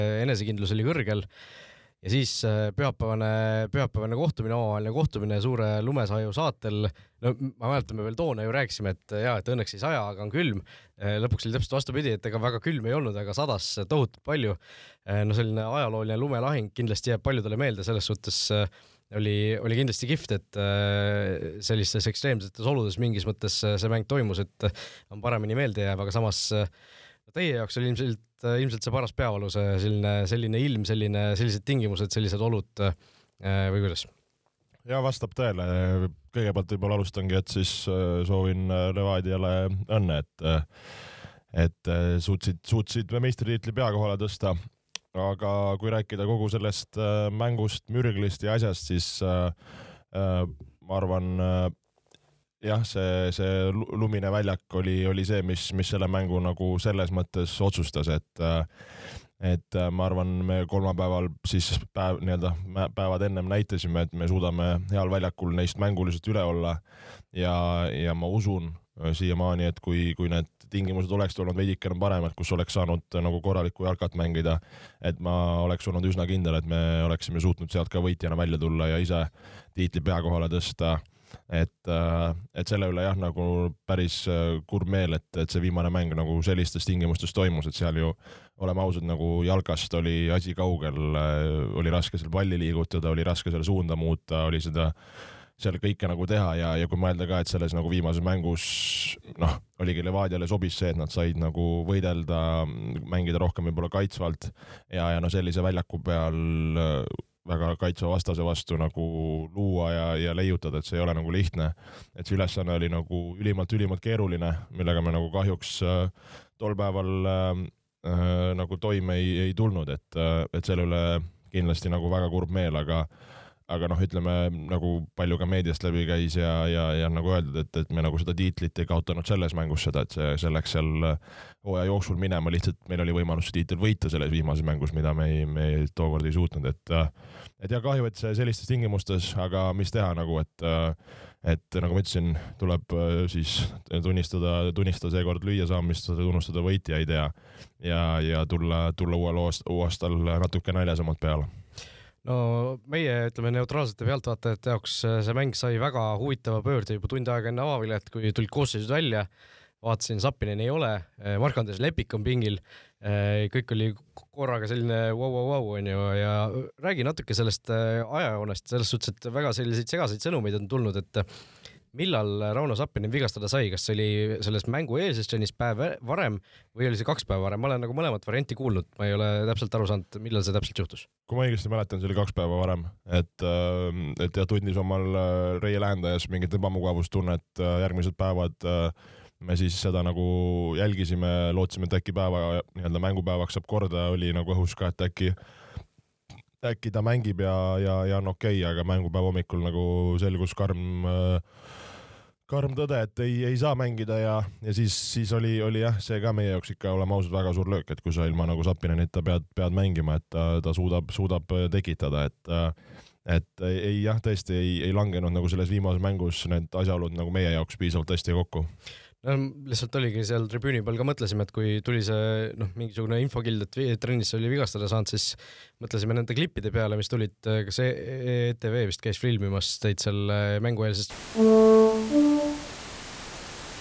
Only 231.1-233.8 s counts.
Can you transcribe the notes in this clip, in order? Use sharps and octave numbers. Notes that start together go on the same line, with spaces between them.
A3
D4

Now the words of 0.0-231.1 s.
enesekindlus oli kõrgel ja siis äh, pühapäevane, pühapäevane kohtumine, omavaheline kohtumine suure lumesaju saatel. no ma mäletan, me veel toona ju rääkisime, et jaa, et õnneks ei saja, aga on külm. Äh, lõpuks oli täpselt vastupidi, et ega väga külm ei olnud, aga sadas tohutult palju. Äh, no selline ajalooline lumelahing kindlasti jääb paljudele meelde, selles suhtes oli, oli kindlasti kihvt, et sellistes ekstreemsetes oludes mingis mõttes see mäng toimus, et on paremini meelde jääv, aga samas teie jaoks oli ilmselt, ilmselt see paras peavalu, see selline, selline ilm, selline, sellised tingimused, sellised olud äh, või kuidas? ja vastab tõele. kõigepealt võib-olla alustangi, et siis äh, soovin äh, Levadiale õnne, et et suutsid, suutsid meistritiitli pea kohale tõsta. aga kui rääkida kogu sellest mängust, mürglist ja asjast, siis ma arvan, jah, see, see lumine väljak oli, oli see, mis, mis selle mängu nagu selles mõttes otsustas, et et ma arvan, me kolmapäeval siis päev, nii-öelda päevad ennem näitasime, et me suudame heal väljakul neist mänguliselt üle olla. Ja, ja ma usun siiamaani, et kui, kui need tingimused oleksid olnud veidikene paremad, kus oleks saanud nagu korralikku jalkat mängida, et ma oleks olnud üsna kindel, et me oleksime suutnud sealt ka võitjana välja tulla ja ise tiitli pea kohale tõsta et, äh, et selle üle jah, nagu päris äh, kurb meel, et, et see viimane mäng nagu sellistes tingimustes toimus, et seal ju oleme ausad, nagu jalkast oli asi kaugel, äh, oli raske seal palli liigutada, oli raske seal suunda muuta, oli seda seal kõike nagu teha ja, ja kui mõelda ka, et selles nagu viimases mängus noh, oligi Levadiale sobis see, et nad said nagu võidelda, mängida rohkem võib-olla kaitsvalt ja, ja no sellise väljaku peal väga kaitsva vastase vastu nagu luua ja, ja leiutada, et see ei ole nagu lihtne. et see ülesanne oli nagu ülimalt-ülimalt keeruline, millega me nagu kahjuks äh, tol päeval äh, äh, nagu toime ei, ei tulnud, et, äh, et selle üle kindlasti nagu väga kurb meel, aga aga noh, ütleme nagu palju ka meediast läbi käis ja, ja, ja nagu öeldud, et, et me nagu seda tiitlit ei kaotanud selles mängus seda, et see, see läks seal hooaja jooksul minema, lihtsalt meil oli võimalus see tiitel võita selles viimases mängus, mida me ei, me ei, tookord ei suutnud, et et ja kahju, et see sellistes tingimustes, aga mis teha nagu, et et nagu ma ütlesin, tuleb siis tunnistada, tunnistada seekord lüüasaamist, tunnustada võitjaid ja ja, ja tulla, tulla uuel aastal natuke naljasemalt peale no meie, ütleme neutraalsete pealtvaatajate jaoks äh, see mäng sai väga huvitava pöörde juba tund aega enne avavilet, kui tulid koosseisud välja. vaatasin, Zappinen ei ole, äh, Mark-Andres Lepik on pingil. Äh, kõik oli korraga selline vau-vau-vau onju ja räägi natuke sellest ajajoonest selles suhtes, et väga selliseid segaseid sõnumeid on tulnud, et millal Rauno Sappinen vigastada sai, kas see oli selles mängu eelses trennis päev varem või oli see kaks päeva varem, ma olen nagu mõlemat varianti kuulnud, ma ei ole täpselt aru saanud, millal see täpselt juhtus. kui ma õigesti mäletan, see oli kaks päeva varem, et, äh, et jah, tundis omal äh, Reie Läändajas mingit ebamugavustunnet, äh, järgmised päevad me siis seda nagu jälgisime, lootsime, et äkki päeva nii-öelda mängupäevaks saab korda, oli nagu õhus ka, et äkki äkki ta mängib ja, ja, ja on okei okay,, aga mängupäeva hommikul nagu selgus karm äh, karm tõde, et ei, ei saa mängida ja, ja siis, siis oli, oli jah, see ka meie jaoks ikka, oleme ausad, väga suur löök, et kui sa ilma nagu Sapinenita pead, pead mängima, et ta, ta suudab, suudab tekitada, et et ei jah, tõesti ei, ei langenud nagu selles viimases mängus need asjaolud nagu meie jaoks piisavalt hästi kokku no lihtsalt oligi seal tribüüni peal ka mõtlesime, et kui tuli see noh, mingisugune infokild, et trennis oli vigastada saanud, siis mõtlesime nende klippide peale, mis tulid, kas ETV vist käis filmimas teid seal äh, mängueelses